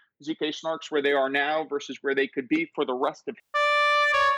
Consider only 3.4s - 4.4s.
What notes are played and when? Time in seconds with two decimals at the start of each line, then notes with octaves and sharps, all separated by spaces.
3.55 D5
4.14 C#5